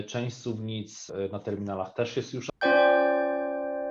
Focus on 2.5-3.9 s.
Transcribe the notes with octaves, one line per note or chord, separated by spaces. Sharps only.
C#4 F4 C5 D5 G5 G6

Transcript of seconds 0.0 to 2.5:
część suwnic e, na terminalach też jest już